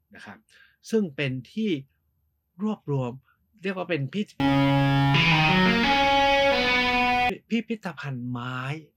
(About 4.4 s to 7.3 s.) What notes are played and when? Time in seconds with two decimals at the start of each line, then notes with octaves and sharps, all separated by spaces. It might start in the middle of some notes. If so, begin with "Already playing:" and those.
Already playing: C#3
5.14 E3
5.31 D#3
5.48 F#3
5.66 A#3
5.83 C#4
6.52 B3